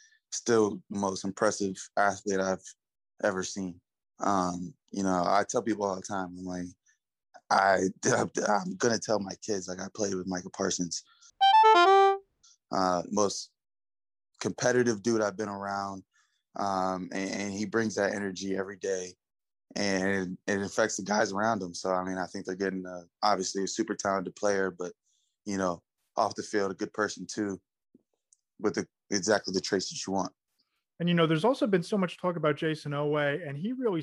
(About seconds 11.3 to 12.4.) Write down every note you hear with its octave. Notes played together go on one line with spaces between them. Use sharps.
G5
A5
A4
F4
G4